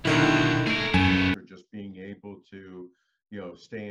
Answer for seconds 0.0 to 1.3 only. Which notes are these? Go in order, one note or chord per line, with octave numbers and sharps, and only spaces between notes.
B1 B2 D3 D#3 E4
A3 G#4 A#4
F#2 A3 B3 G#5